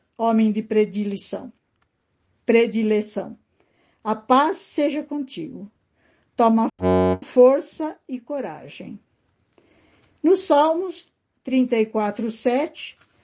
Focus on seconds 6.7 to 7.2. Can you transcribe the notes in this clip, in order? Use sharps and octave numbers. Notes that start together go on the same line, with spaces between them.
F#2